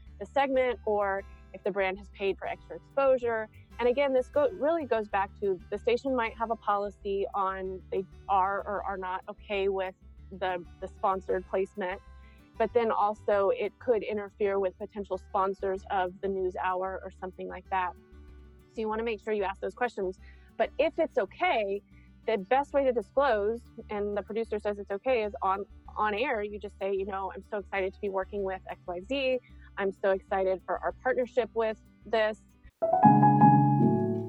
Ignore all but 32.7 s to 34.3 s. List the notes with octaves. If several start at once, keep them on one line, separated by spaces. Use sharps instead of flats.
E5
F#5
C#3 G#3 D4 G#5
G#5
C#3 G#3 D4 G#5
A2 F#3 A3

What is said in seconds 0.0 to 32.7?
the segment, or if the brand has paid for extra exposure. And again, this go, really goes back to the station might have a policy on they are or are not okay with the, the sponsored placement, but then also it could interfere with potential sponsors of the news hour or something like that. So you want to make sure you ask those questions. But if it's okay, the best way to disclose, and the producer says it's okay, is on on air. You just say, you know, I'm so excited to be working with XYZ. I'm so excited for our partnership with this.